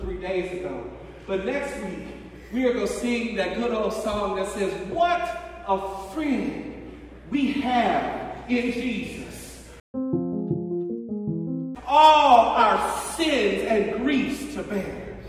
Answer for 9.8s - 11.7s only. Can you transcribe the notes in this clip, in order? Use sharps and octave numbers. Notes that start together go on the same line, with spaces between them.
C4
F3
G#3
F3
F4
A#3
G#3
E3
C4